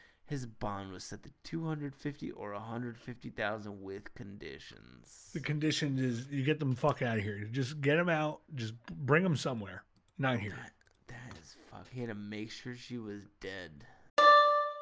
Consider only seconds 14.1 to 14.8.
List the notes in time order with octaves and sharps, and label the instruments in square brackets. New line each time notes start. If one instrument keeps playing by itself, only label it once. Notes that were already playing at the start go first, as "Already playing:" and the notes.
[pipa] D5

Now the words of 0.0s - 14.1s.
His bond was set to 250 or 150,000 with conditions. The condition is you get them fuck out of here. Just get them out. Just bring them somewhere. Not here. That is fuck. He had to make sure she was dead.